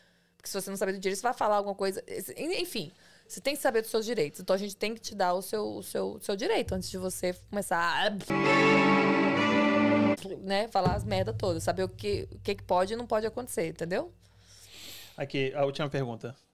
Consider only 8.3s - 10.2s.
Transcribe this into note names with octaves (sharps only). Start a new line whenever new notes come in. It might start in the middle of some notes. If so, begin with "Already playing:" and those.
Already playing: D3 G3 C#4 E4
A4 C#5
A2 G3 D4 B4 D5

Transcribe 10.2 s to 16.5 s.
né, falar as merda todas. Saber o que, o que pode e não pode acontecer, entendeu? Aqui, a última pergunta.